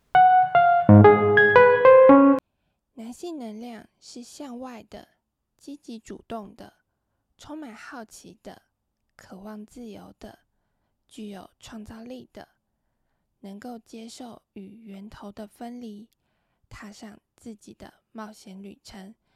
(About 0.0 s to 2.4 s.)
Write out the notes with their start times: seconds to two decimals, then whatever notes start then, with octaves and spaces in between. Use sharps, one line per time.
0.15 F#5
0.55 F5
0.89 G#2
1.04 G#4
1.37 G#6
1.56 B4
1.85 C5
2.09 C#4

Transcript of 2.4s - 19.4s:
男性能量是向外的，积极主动的，充满好奇的，渴望自由的，具有创造力的，能够接受与源头的分离，踏上自己的冒险旅程，